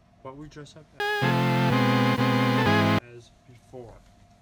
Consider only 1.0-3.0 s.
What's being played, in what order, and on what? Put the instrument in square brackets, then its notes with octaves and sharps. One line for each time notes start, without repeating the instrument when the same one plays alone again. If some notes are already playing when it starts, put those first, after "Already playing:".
Already playing: [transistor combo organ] G#4
C3 F3 A3
B2 G#3 C4
B2 G#3 C4
A4
G#2 E3 G#3 C4 G#4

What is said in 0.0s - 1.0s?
what we dress up